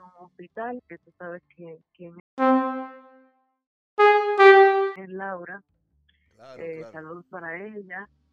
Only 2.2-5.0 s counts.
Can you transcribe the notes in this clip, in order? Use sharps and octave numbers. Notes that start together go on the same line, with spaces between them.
C4
G#4
G4